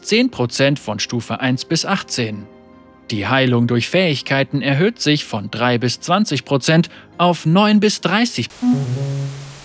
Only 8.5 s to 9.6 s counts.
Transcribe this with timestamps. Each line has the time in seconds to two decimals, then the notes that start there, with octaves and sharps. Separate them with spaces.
8.62 B3
8.73 C#3
8.84 B2
8.96 C#3